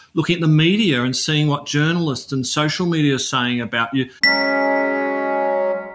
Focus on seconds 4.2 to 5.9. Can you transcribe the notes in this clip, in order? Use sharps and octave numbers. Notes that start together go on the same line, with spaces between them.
F#3 G#3 C#4 B6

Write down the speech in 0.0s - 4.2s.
Looking at the media and seeing what journalists and social media are saying about you.